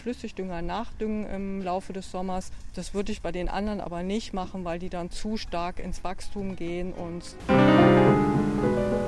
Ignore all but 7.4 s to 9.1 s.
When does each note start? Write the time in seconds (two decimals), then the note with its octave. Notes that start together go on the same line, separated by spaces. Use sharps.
7.49 C3 G3 C4
7.59 D4
7.68 D#4
7.78 C3 G3 F4
7.87 G4
7.97 G#4
8.06 D3 G#3
8.35 D3 G#3
8.58 G#4
8.63 B2 G#3 B4
8.77 D5
8.92 G#3 B4